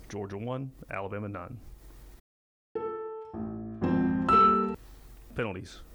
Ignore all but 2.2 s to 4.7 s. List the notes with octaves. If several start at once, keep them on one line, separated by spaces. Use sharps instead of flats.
A4
A1
G#1 F2 C4
G3 A#3 A4 E6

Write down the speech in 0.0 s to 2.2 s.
Georgia one, Alabama none.